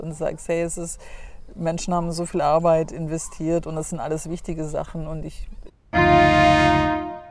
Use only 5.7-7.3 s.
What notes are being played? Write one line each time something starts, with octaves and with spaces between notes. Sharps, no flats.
F#1 D2 F3 D#4 F4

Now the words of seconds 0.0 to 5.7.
und sagst, hey, es ist, Menschen haben so viel Arbeit investiert und das sind alles wichtige Sachen und ich,